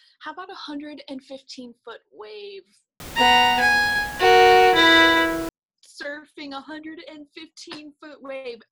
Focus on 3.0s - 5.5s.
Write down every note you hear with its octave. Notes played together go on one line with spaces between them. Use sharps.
B3 A#5
G#5
F#4 A#4
E4 B4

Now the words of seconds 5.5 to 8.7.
Surfing a 115 foot wave.